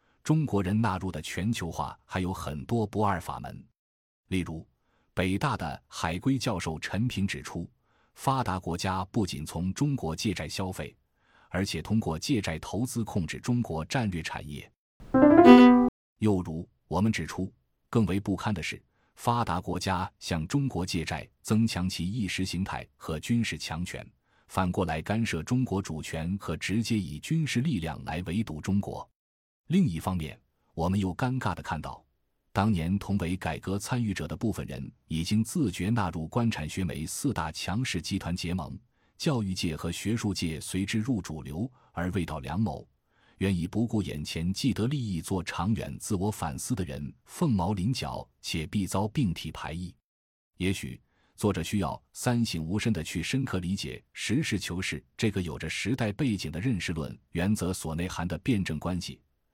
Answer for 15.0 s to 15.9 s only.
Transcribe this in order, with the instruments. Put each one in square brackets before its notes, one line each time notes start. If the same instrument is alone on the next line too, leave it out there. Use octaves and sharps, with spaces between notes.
[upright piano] C4
D4
E4
F4
[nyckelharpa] B3 [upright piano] G4